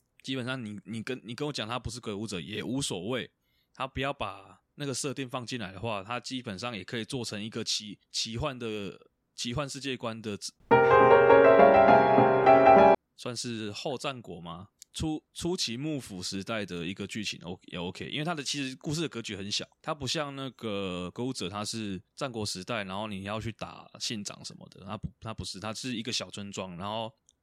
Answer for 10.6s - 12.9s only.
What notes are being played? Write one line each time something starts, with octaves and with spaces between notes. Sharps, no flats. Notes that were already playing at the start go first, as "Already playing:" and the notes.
C3 A#4
G#4 C5
C3
A#4 C#5
C#4 A#4 C#5
C5 E5
G3 C#5 F5
E5 G5
C3 F5 G#5
C3
C#4 E5 G5
E5 G5
G3 G#5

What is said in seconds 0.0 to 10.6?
基本上你你跟你跟我讲它不是《鬼武者》也无所谓。他不要把那个设定放进来的话，它基本上也可以做成一个奇奇幻的奇幻世界观的。